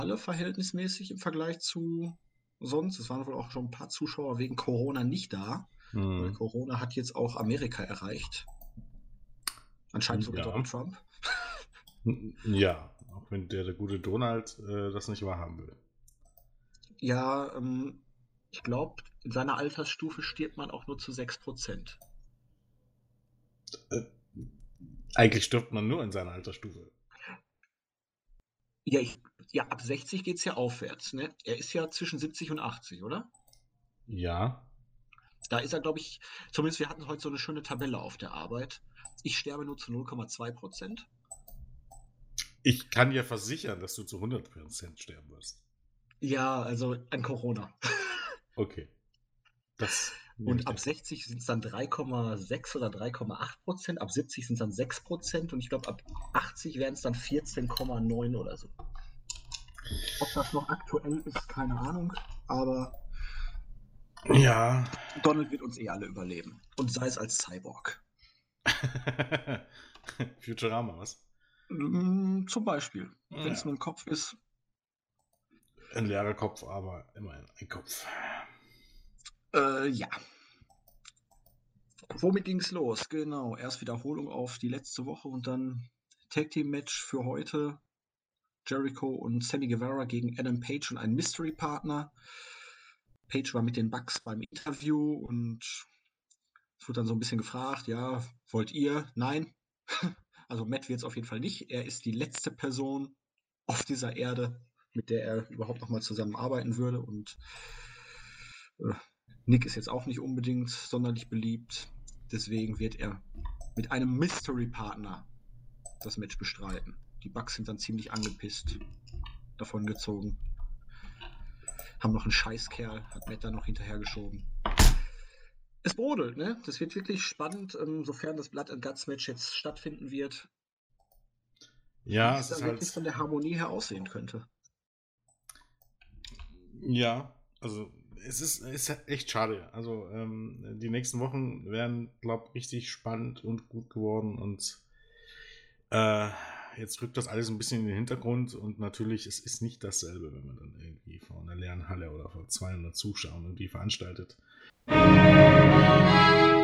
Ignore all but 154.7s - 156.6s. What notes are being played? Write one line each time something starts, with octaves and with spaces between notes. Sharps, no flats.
G#1 F#2 C#3 E3 D#4
D#4 F#4
E4 G#4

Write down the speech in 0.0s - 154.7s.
Halle verhältnismäßig im Vergleich zu sonst. Es waren wohl auch schon ein paar Zuschauer wegen Corona nicht da. Mhm. Weil Corona hat jetzt auch Amerika erreicht. Anscheinend sogar ja. Donald Trump. Ja, auch wenn der, der gute Donald äh, das nicht wahrhaben will. Ja, ähm, ich glaube, in seiner Altersstufe stirbt man auch nur zu 6%. Äh, eigentlich stirbt man nur in seiner Altersstufe. Ja, ich, ja ab 60 geht es ja aufwärts. Ne? Er ist ja zwischen 70 und 80, oder? Ja. Da ist er, glaube ich, zumindest wir hatten heute so eine schöne Tabelle auf der Arbeit. Ich sterbe nur zu 0,2 Prozent. Ich kann dir versichern, dass du zu 100 Prozent sterben wirst. Ja, also an Corona. Okay. Das und ab 60 sind es dann 3,6 oder 3,8 Prozent, ab 70 sind es dann 6 Prozent und ich glaube ab 80 wären es dann 14,9 oder so. Ob das noch aktuell ist, keine Ahnung, aber ja. Donald wird uns eh alle überleben. Und sei es als Cyborg. Futurama, was? Mm, zum Beispiel. Ja. Wenn es nur ein Kopf ist. Ein leerer Kopf, aber immerhin ein Kopf. Äh, ja. Womit ging es los? Genau, erst Wiederholung auf die letzte Woche und dann Tag Team Match für heute. Jericho und Sammy Guevara gegen Adam Page und einen Mystery Partner. Page war mit den Bugs beim Interview und es wurde dann so ein bisschen gefragt, ja, wollt ihr? Nein. Also Matt wird es auf jeden Fall nicht. Er ist die letzte Person auf dieser Erde, mit der er überhaupt noch mal zusammenarbeiten würde und äh, Nick ist jetzt auch nicht unbedingt sonderlich beliebt. Deswegen wird er mit einem Mystery-Partner das Match bestreiten. Die Bugs sind dann ziemlich angepisst davon gezogen. Haben noch einen Scheißkerl, hat Matt dann noch hinterhergeschoben. Es brodelt, ne? Das wird wirklich spannend, ähm, sofern das Blood and Guts Match jetzt stattfinden wird. Ja, es ist wirklich halt... von der Harmonie her aussehen könnte. Ja, also es ist, ist echt schade. Also ähm, die nächsten Wochen werden, glaube ich, richtig spannend und gut geworden und äh, jetzt rückt das alles ein bisschen in den Hintergrund und natürlich, es ist nicht dasselbe, wenn man dann irgendwie vor einer leeren Halle oder vor 200 Zuschauern irgendwie veranstaltet.